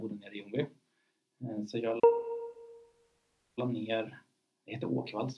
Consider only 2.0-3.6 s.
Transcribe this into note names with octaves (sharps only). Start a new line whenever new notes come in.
A#4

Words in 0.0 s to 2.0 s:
bodde nere i Ljungby. Eh, Så jag